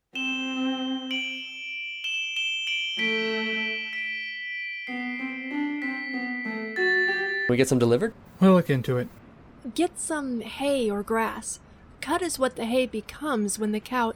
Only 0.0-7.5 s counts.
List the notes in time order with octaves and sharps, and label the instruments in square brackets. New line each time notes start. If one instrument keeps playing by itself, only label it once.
[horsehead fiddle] C4 [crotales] E7 G7
[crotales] D7 F#7
E7 G7
E7 G7
D7 F#7
[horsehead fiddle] A3 [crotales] B6 D7
[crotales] B6 D7
[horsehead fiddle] B3 [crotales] C7
[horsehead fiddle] C4
D4
[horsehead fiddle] C4 [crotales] B6
[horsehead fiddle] B3
A3
[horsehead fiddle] F#4 [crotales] A6
[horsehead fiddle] G4